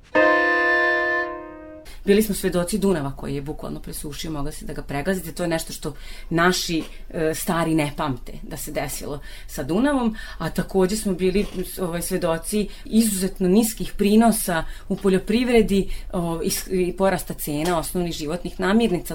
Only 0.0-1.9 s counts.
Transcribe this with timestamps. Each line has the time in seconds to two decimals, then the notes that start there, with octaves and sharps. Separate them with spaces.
0.15 D#4 F4 B4 C5 A6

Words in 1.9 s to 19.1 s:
Bili smo svedoci Dunava koji je bukvalno presušio, mogla se da ga pregazite. To je nešto što naši e, stari ne pamte da se desilo sa Dunavom, a takođe smo bili ovaj, svedoci izuzetno niskih prinosa u poljoprivredi o, i, i porasta cena osnovnih životnih namirnica